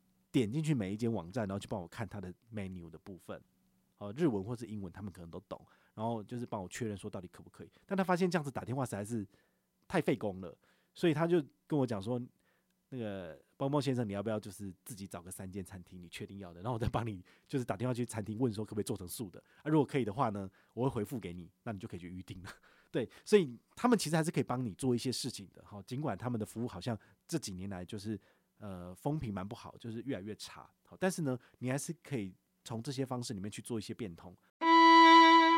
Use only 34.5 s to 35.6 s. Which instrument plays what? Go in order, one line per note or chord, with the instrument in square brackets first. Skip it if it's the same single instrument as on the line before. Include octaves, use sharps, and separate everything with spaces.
[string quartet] E4